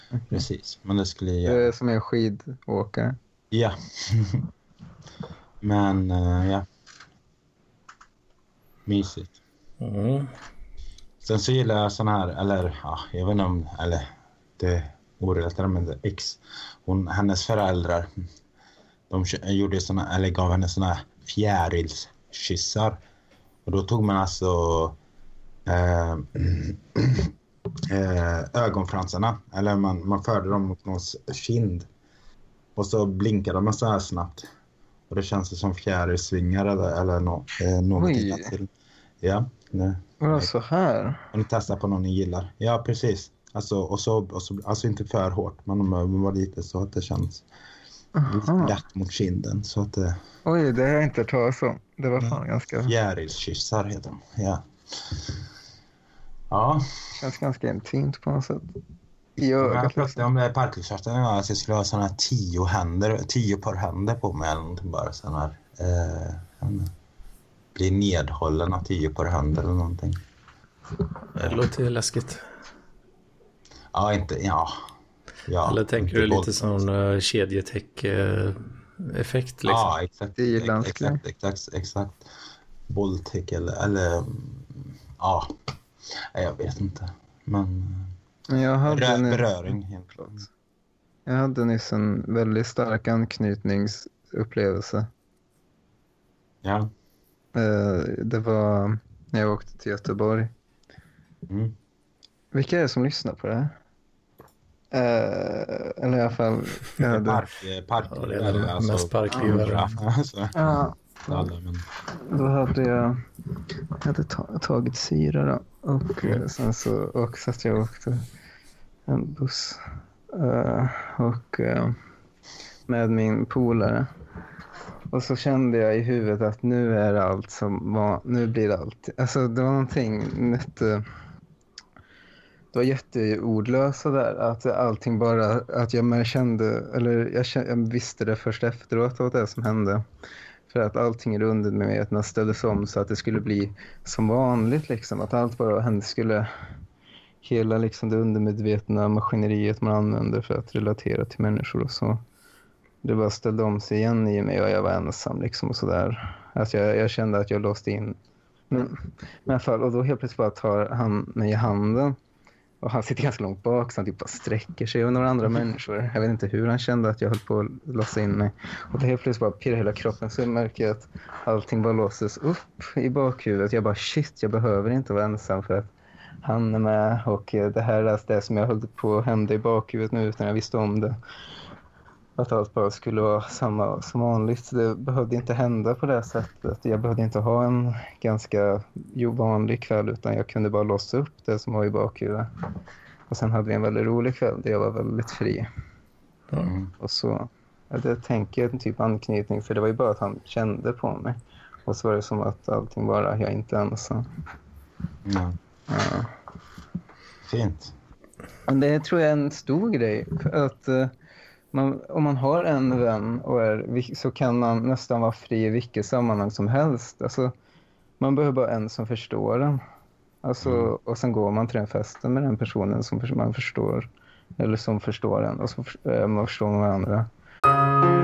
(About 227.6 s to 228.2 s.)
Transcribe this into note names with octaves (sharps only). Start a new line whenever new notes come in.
C#3 D#6
F3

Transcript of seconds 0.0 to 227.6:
Ja, precis. Men det skulle Du jag... är som en skidåkare. Ja. Men eh, ja. Mysigt. mm. Sen så gillar jag sån här, eller ja, jag vet inte om, eller det är orelaterat men det ex. Hon, hennes föräldrar, de gjorde såna, eller gav henne såna här fjärilskyssar. Och då tog man alltså eh, eh, ögonfransarna, eller man, man förde dem mot någons kind. Och så blinkade man så här snabbt. Och det känns som fjärilsvingar eller, eller no, eh, någonting Oj. till. Ja, det, Vadå så här? om ni testar på någon ni gillar. Ja, precis. Alltså, och så, och så, alltså inte för hårt, men om var lite så att det känns Aha. glatt mot kinden. Så att det... Oj, det har jag inte hört talas om. Det var fan ganska, Fjärilskyssar heter de. Ja. Ja, känns ganska intimt på något sätt. I jag pratade liksom. om i parklyssarten en gång, att jag skulle ha såna här tio händer, tio par händer på mig eller någonting bara. Sån här, eh, bli nedhållen av tio par händer eller någonting. Det låter läskigt. Ja, inte, ja. Ja Eller tänker du lite våld- sån uh, kedjetech-effekt liksom? Ja, exakt. Det är irländska. Exakt, exakt, exakt. Bolltech eller, eller, mm, ja. Jag vet inte. Men jag hade, ny- beröring helt klart. jag hade nyss en väldigt stark anknytningsupplevelse. Ja. Eh, Det var när jag åkte till Göteborg. Mm. Vilka är det som lyssnar på det här? Eh, eller i alla fall... Jag hade... Park, park, Ja, det är väl mest parklivare. Alltså, Ja, alla, men, då hade jag, jag hade ta, tagit syra då. Och eh, sen så och så att jag åkte en buss. eh, och eh, med min polare. Och så kände jag i huvudet att nu är allt som var, nu blir det allt. Alltså det var någonting jätte, det var jätteordlösa där. Att allting bara, att jag kände, eller jag, kände, jag visste det först efteråt vad det som hände. För att allting runt med mig, att ställdes om så att det skulle bli som vanligt liksom. Att allt bara hände skulle, hela liksom det undermedvetna maskineriet man använder för att relatera till människor och så. Det bara ställde om sig igen i mig och jag var ensam liksom och sådär. Alltså jag, jag kände att jag låste in. Men, men i alla fall, och då helt plötsligt bara tar han mig i handen. Och han sitter ganska långt bak så han typ bara sträcker sig och några andra människor. Jag vet inte hur han kände att jag höll på att låsa in mig. Och då helt plötsligt bara pirrar hela kroppen så märker jag att allting bara låses upp i bakhuvudet. Jag bara shit, jag behöver inte vara ensam för att han är med. Och det här är det som jag höll på att hända i bakhuvudet nu utan jag visste om det. Att allt bara skulle vara samma som vanligt. Det behövde inte hända på det sättet. Jag behövde inte ha en ganska vanlig kväll utan jag kunde bara låsa upp det som var i bakhuvudet. Och sen hade vi en väldigt rolig kväll där jag var väldigt fri. mm. Och så, ja, det tänker jag en typ anknytning för det var ju bara att han kände på mig. Och så var det som att allting bara, jag är inte ensam. ja. Ja. Fint. Men det tror jag är en stor grej. Att eh, man, om man har en vän och är, så kan man nästan vara fri i vilket sammanhang som helst. Alltså, man behöver bara en som förstår den. Alltså, Mm. Och sen går man till den festen med den personen som man förstår. Eller som förstår en. Och så förs- eh, man förstår varandra.